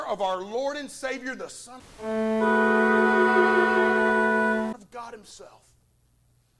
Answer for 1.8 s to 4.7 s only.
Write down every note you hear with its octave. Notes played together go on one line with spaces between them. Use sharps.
A3
F#4 G#4 B4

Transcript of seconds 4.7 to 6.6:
of God Himself,